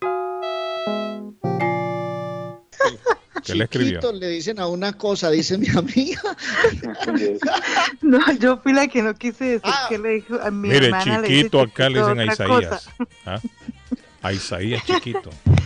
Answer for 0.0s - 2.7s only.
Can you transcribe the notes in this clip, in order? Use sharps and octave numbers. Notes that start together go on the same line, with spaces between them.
F#4 F5 G#5 D#6
E5
G#3 B3
A#2 C#3 F3 G4
F4 D5 G#5 C7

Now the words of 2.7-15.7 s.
¿Qué le escribió? Le dicen a una cosa, dice mi amiga. No, yo fui la que no quise decir que le dijo a mi Mire, hermana. le dice chiquito acá le dicen a Isaías. ¿Ah? A Isaías chiquito.